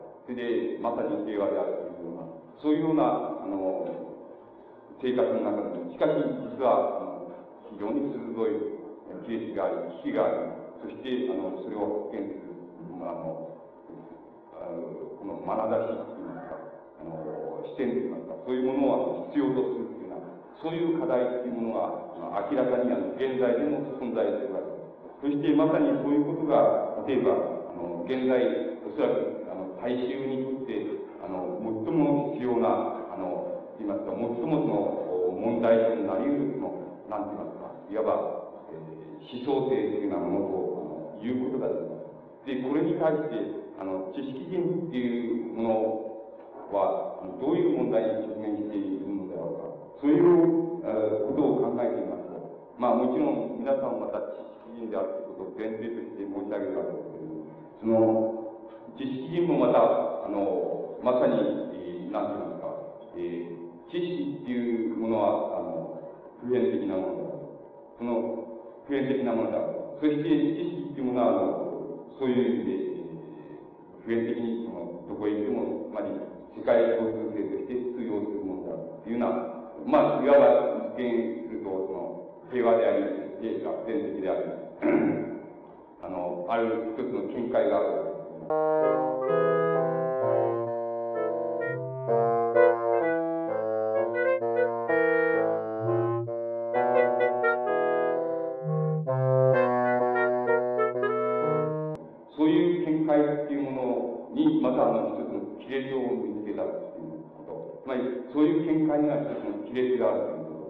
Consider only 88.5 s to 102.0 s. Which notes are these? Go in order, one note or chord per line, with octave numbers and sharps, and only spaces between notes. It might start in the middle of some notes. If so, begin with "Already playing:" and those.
Already playing: D#3
C3 G#4
G4
E3 G#4
C3
A#2
A#2
E3 A4
C3 A#4
A#2
A#2 B4
C5
E3 B4
A2 C5
A#2 C#5
B4
C5
A#2
B4
E3 A#4
A2
A#2
A#2
B2 B4
C5
B4
B2 B4
A#4
E3 G#4
C3
D#3
C3
B2 C5
B4
B2
A#4
B2 A#4
A4
B2
G#4
A4
D#3